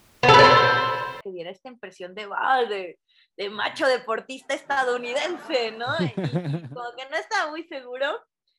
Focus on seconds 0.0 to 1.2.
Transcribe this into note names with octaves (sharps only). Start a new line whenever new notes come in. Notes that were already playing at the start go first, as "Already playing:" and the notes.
B3
A4
B4
D5
C5